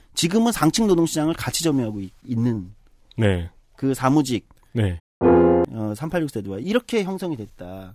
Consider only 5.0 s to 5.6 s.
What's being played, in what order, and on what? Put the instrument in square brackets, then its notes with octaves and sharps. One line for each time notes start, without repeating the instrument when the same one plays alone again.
[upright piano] F2 F3 B3 F4 G#4